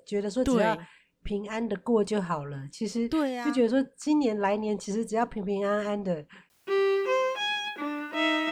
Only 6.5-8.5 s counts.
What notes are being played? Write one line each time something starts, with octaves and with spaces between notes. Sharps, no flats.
G4
C5
G#5
D4
D#4 E5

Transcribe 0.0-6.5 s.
觉得说只要。平安的过就好了，其实对呀，就觉得说今年来年其实只要平平安安的